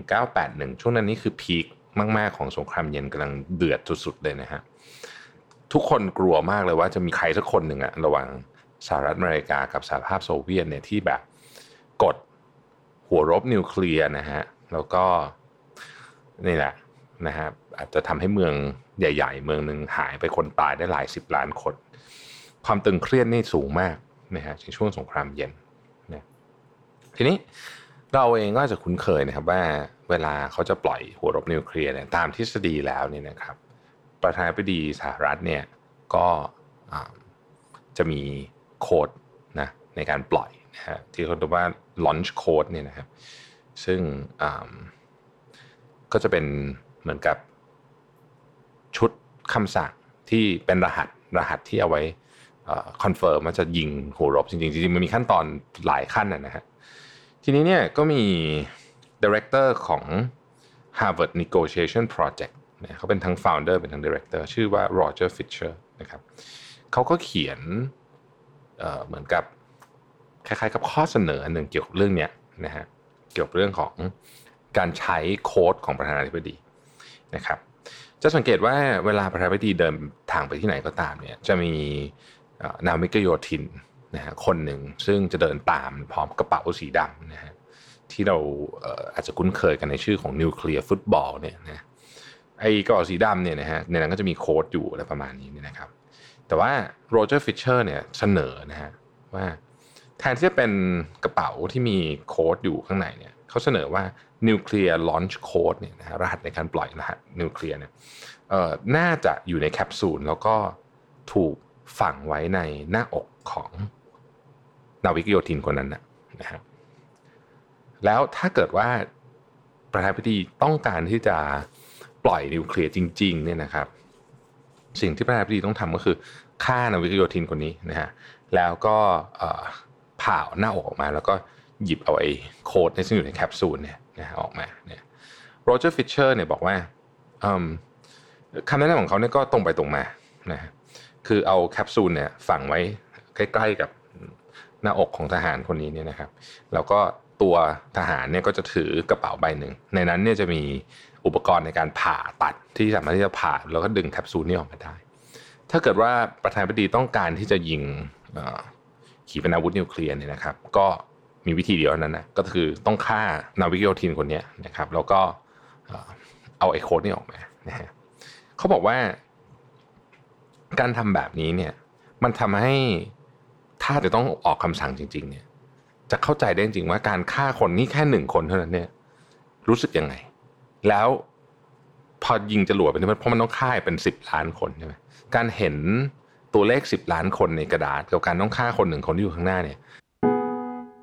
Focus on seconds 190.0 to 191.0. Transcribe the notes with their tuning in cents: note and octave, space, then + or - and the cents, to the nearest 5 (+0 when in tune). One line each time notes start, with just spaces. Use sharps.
B3 +0 G#4 +0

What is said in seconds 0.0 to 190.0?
1981ช่วงนั้นนี่คือพีค มาก ๆ ของสงครามเย็นกำลังเดือดสุดๆเลยนะฮะทุกคนกลัวมากเลยว่าจะมีใครสักคนหนึ่งอะระหว่างสหรัฐอเมริกากับสหภาพโซเวียตเนี่ยที่แบบกดหัวรบนิวเคลียร์นะฮะแล้วก็นี่แหละนะฮะอาจจะทำให้เมืองใหญ่ ๆ เมืองหนึ่งหายไปคนตายได้หลายสิบล้านคนความตึงเครียดนี่สูงมากนะฮะในช่วงสงครามเย็นนะทีนี้เราเองก็จะคุ้นเคยนะครับว่าเวลาเขาจะปล่อยหัวรบนิวเคลียร์เนี่ยตามทฤษฎีแล้วเนี่ยนะครับประธานาธิบดีสหรัฐเนี่ยก็จะมีโค้ดนะในการปล่อยนะฮะที่เขาเรียกว่า launch code เนี่ยนะครับ ซึ่งก็จะเป็นเหมือนกับชุดคำสั่งที่เป็นรหัสรหัสที่เอาไว้ confirm ว่าจะยิงหัวรบจริงๆจริงๆมันมีขั้นตอน หลายขั้นนะฮะทีนี้เนี่ยก็มี director ของ Harvard Negotiation Project นะเขาเป็นทั้ง founder เป็นทั้ง director ชื่อว่า Roger Fisher นะครับ เขาก็เขียนเเหมือนกับคล้ายๆกับข้อเสนออันหนึ่งเกี่ยวกับเรื่องนี้นะฮะเกี่ยวกับเรื่องของการใช้โค้ดของประธานาธิบดีนะครับจะสังเกตว่าเวลาประธานาธิบดีเดินทางไปที่ไหนก็ตามเนี่ยจะมีนาวิกโยธินนะฮะคนหนึ่งซึ่งจะเดินตามพร้อมกระเป๋าสีดำนะฮะที่เราอาจจะคุ้นเคยกันในชื่อของนิวเคลียร์ฟุตบอลเนี่ยนะไอ้กระเป๋าสีดำเนี่ยนะฮะในนั้นก็จะมีโค้ดอยู่อะไรประมาณนี้นะครับแต่ว่าโรเจอร์ฟิชเชอร์เนี่ยเสนอนะฮะว่าแทนที่จะเป็นกระเป๋าที่มีโค้ดอยู่ข้างในเนี่ยเขาเสนอว่า nuclear launch code เนี่ยนะรหัสในการปล่อยรหัสนิวเคลียร์เนี่ย น่าจะอยู่ในแคปซูลแล้วก็ถูกฝังไว้ในหน้าอกของนาวิกโยธินคนนั้นนะนะฮะแล้วถ้าเกิดว่าประธานาธิบดีต้องการที่จะปล่อยนิวเคลียร์จริงๆเนี่ยนะครับสิ่งที่ประธานาธิบดีต้องทำก็คือฆ่านาวิกโยธินคนนี้นะฮะแล้วก็ผ่าหน้าอกออกมา แล้วก็หยิบเอาไอ้โค้ดที่อยู่ในแคปซูลเนี่ยนะออกมาเนี่ยโรเจอร์ฟิชเชอร์เนี่ยบอกว่าคำแนะนำของเขาเนี่ยก็ตรงไปตรงมานะคือเอาแคปซูลเนี่ยฝังไว้ใกล้ๆกับหน้าอกของทหารคนนี้เนี่ยนะครับแล้วก็ตัวทหารเนี่ยก็จะถือกระเป๋าใบหนึ่ง ในนั้นเนี่ยจะมีอุปกรณ์ในการผ่าตัดที่สามารถที่จะผ่าแล้วก็ดึงแคปซูลนี้ออกมาได้ถ้าเกิดว่าประธานาธิบดีต้องการที่จะยิงขีปนาวุธนิวเคลียร์เนี่ยนะครับ ก็มีวิธีเดียวนั้นนะก็คือต้องฆ่านาวิกโยธินคนนี้นะครับ แล้วก็เอาไอ้โค้ดนี่ออกมานะฮะเขาบอกว่าการทำแบบนี้เนี่ยมันทำให้ถ้าจะต้องออกคำสั่งจริง ๆ เนี่ยจะเข้าใจได้จริงว่าการฆ่าคนนี่แค่หนึ่งคนเท่านั้นเนี่ยรู้สึกยังไงแล้วพอยิงจรวดไปนี่เพราะมันต้องฆ่าเป็นสิบล้านคนใช่ไหมการเห็นตัวเลขสิบล้านคนในกระดาษกับการต้องฆ่าคนหนึ่งคนที่อยู่ข้างหน้าเนี่ย